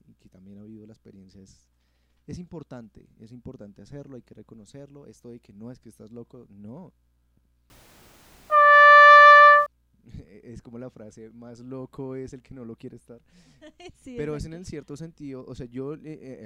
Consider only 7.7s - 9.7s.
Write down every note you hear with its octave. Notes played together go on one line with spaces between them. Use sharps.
D5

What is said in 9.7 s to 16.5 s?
Es como la frase, más loco es el que no lo quiere estar. Sí, Pero es en exacto. el cierto sentido, o sea, yo eh, eh,